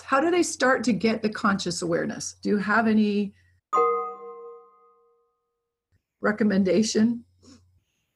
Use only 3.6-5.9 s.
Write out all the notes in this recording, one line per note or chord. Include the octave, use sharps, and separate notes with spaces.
A#4 F#5 C6 D#6